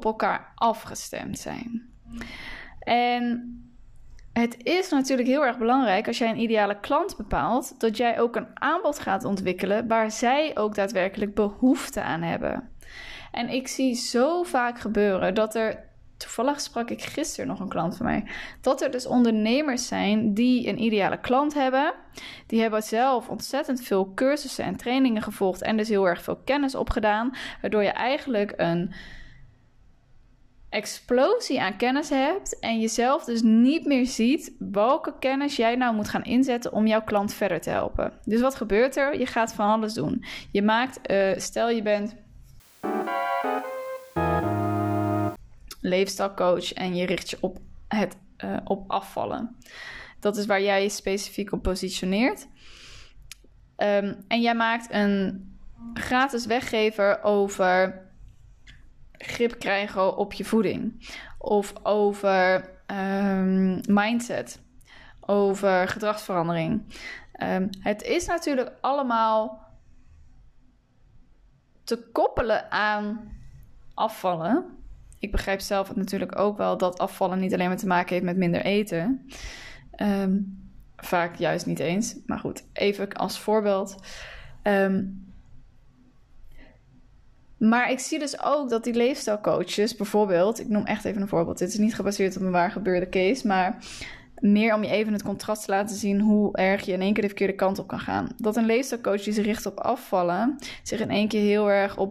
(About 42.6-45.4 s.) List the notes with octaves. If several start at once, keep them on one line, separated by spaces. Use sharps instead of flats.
G#3 A3 D4 E4 F#4 G4
C#5 F5 G5 B5
C4 G#4 A4 D#5 F#5
C5
E2 E3 F4 A4 D#5 G#5
G#2 D#4 F4